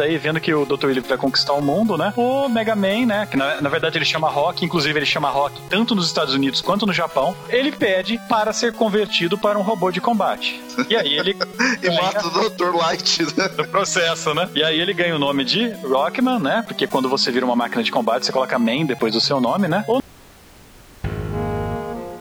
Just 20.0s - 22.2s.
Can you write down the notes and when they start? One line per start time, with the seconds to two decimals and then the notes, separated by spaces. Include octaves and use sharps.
21.04 G#1 F2
21.27 G#3 A#3
21.94 F3